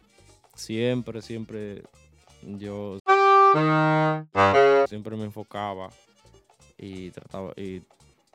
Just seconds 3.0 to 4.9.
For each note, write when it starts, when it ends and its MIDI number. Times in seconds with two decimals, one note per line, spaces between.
3.07 3.52 67
3.53 4.15 51
4.35 4.50 43
4.53 4.81 49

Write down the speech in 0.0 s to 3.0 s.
siempre, siempre, yo